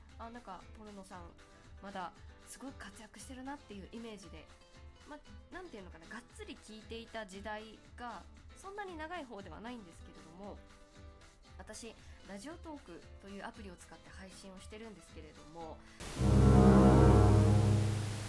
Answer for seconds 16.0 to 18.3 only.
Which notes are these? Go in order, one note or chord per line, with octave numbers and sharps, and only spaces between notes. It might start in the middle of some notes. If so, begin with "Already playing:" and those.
C2 G#2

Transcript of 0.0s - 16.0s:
あなんかポルノさんまだすごい活躍してるなっていうイメージでまあ、なんていうのかながっつり聞いていた時代がそんなに長い方ではないんですけれども私ラジオトークというアプリを使って配信をしてるんですけれども